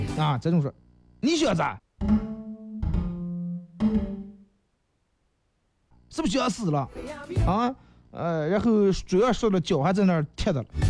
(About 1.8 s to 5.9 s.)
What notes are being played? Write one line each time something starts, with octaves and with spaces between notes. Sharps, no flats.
G3
A3
E3
F3
A3
G3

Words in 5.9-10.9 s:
是不是想死了啊？呃，然后主要说了脚还在那儿踢的了。